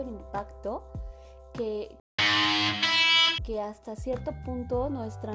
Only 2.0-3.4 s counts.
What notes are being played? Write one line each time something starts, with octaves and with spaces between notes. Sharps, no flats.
G#2
E4